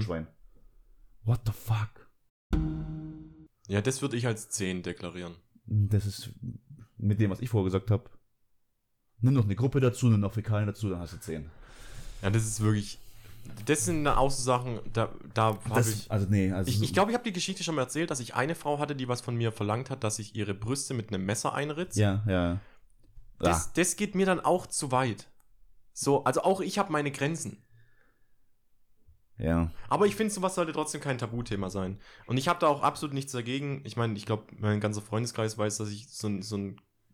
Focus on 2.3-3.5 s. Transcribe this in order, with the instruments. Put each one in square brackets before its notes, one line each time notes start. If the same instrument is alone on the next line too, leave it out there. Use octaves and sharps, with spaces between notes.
[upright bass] D#3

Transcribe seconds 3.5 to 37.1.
Ja, das würde ich als 10 deklarieren. Das ist mit dem, was ich vorher gesagt habe. Nimm noch eine Gruppe dazu, nimm noch Fäkalien dazu, dann hast du zehn. Ja, das ist wirklich. Das sind auch so Sachen, da, da habe ich. also nee, also Ich, ich glaube, ich habe die Geschichte schon mal erzählt, dass ich eine Frau hatte, die was von mir verlangt hat, dass ich ihre Brüste mit einem Messer einritze. ja, ja. Das, Ah, das geht mir dann auch zu weit. So, also auch ich habe meine Grenzen. ja. Aber ich finde, sowas sollte trotzdem kein Tabuthema sein. Und ich habe da auch absolut nichts dagegen. Ich meine, ich glaube, mein ganzer Freundeskreis weiß, dass ich so ein, so ein